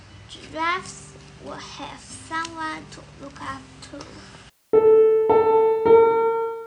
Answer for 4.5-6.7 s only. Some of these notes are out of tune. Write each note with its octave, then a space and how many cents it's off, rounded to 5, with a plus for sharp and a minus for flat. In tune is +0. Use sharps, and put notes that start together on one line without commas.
A4 +0
A4 +15
A#4 -40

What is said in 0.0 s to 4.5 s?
Giraffes will have someone to look up to。